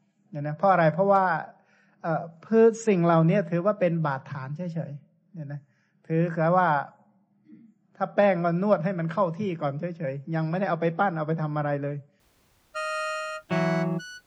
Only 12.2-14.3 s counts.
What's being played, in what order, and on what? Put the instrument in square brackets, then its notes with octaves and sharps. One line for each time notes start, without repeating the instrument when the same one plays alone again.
[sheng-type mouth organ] D#5 F6
[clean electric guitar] E3 F#3 [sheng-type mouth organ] E4 F#5
[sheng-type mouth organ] F#6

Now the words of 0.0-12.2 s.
เนี่ยนะเพราะอะไรเพราะว่าเอ่อพืชสิ่งเหล่านี้ถือว่าเป็นบาดฐานเฉยๆเนี่ยนะถือคือว่าถ้าแป้งก็นวดให้มันเข้าที่ก่อนเฉยๆยังไม่ได้เอาไปปั้นเอาไปทำอะไรเลย